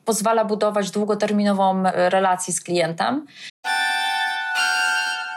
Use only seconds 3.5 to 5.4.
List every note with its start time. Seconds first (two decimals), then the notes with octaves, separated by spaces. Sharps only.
3.65 F#5 G5 A5 A6
4.55 F6 G6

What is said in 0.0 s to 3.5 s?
pozwala budować długoterminową relację z klientem.